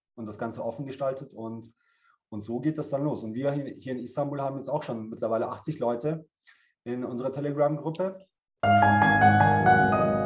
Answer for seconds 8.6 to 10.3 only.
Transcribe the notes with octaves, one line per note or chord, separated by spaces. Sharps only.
G#2 F5 F6
G#2 G#5 G#6
G#1 G#5 G#6
G#2 F#5 F#6
D#3 G#5 G#6
F#3
F#5 F#6
G#1
D#5 D#6
F#3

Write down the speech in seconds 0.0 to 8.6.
und das Ganze offen gestaltet. Und, und so geht das dann los. Und wir hier, in Istanbul haben jetzt auch schon mittlerweile 80 Leute in unserer Telegram-Gruppe,